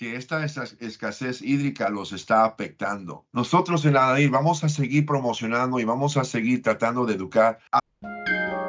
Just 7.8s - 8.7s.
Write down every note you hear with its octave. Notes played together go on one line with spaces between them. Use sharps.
G#3 F5
F#3 D#4 G#4 G6 C7
G4 C#5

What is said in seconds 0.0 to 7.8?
que esta escasez hídrica los está afectando. Nosotros en ADAIR vamos a seguir promocionando y vamos a seguir tratando de educar a